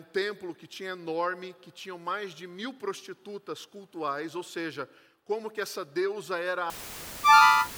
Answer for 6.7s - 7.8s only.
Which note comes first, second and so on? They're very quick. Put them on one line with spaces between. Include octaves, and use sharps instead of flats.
D6 A5 F6 D#6 B5